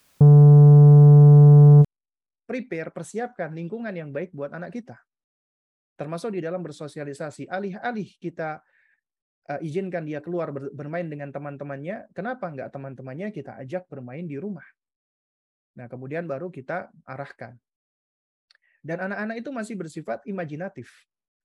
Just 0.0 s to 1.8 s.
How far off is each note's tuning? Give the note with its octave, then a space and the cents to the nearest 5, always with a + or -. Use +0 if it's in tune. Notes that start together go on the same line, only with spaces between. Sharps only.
D3 -10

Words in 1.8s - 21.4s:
prepare, persiapkan lingkungan yang baik buat anak kita. Termasuk di dalam bersosialisasi. Alih-alih kita uh, izinkan dia keluar ber, bermain dengan teman-temannya, kenapa nggak teman-temannya kita ajak bermain di rumah? Nah, kemudian baru kita arahkan. Dan anak-anak itu masih bersifat imajinatif.